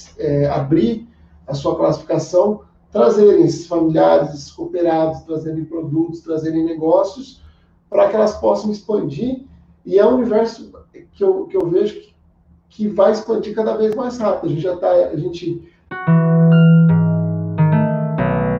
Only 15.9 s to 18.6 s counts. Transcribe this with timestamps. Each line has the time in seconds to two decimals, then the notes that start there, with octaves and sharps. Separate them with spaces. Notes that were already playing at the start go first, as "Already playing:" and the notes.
15.91 F#4
16.07 E3
16.52 F6
16.89 G#2
17.58 D#3
17.72 A3
18.18 B1